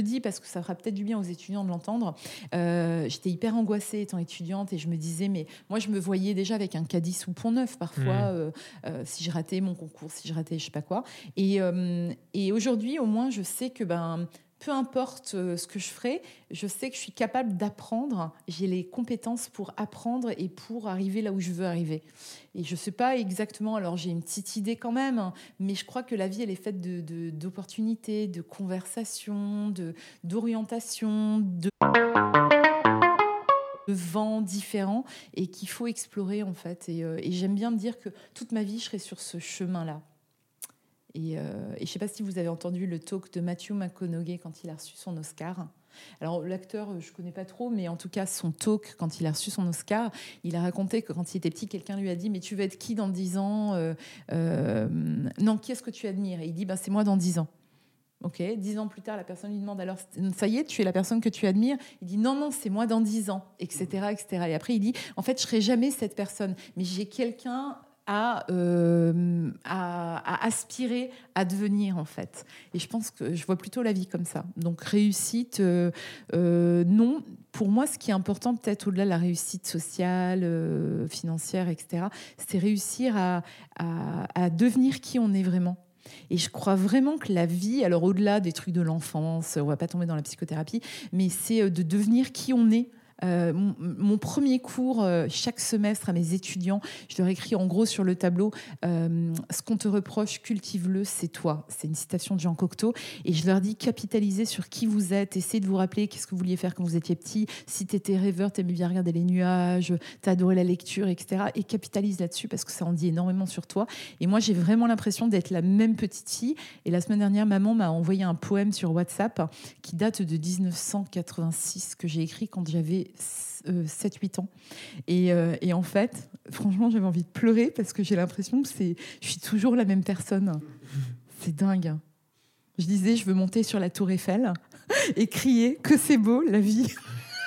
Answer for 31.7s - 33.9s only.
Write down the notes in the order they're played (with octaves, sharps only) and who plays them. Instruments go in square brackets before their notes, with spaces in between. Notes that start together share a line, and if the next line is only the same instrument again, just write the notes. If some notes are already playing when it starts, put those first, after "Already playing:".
[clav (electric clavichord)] C#2
A#3
G#2
D3
D4
D#4
A2
F4
G#4
C#5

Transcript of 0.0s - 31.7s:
dis parce que ça fera peut-être du bien aux étudiants de l'entendre, euh, j'étais hyper angoissée étant étudiante et je me disais, mais moi je me voyais déjà avec un caddie ou pont neuf parfois, Mhm. euh, euh, si je ratais mon concours, si je ratais je sais pas quoi. Et, et aujourd'hui, au moins, je sais que ben, peu importe euh, ce que je ferai, je sais que je suis capable d'apprendre. J'ai les compétences pour apprendre et pour arriver là où je veux arriver. Et je sais pas exactement, alors j'ai une petite idée quand même, hein, mais je crois que la vie, elle est faite de- de- d'opportunités, de, conversations, de- d'orientations, de,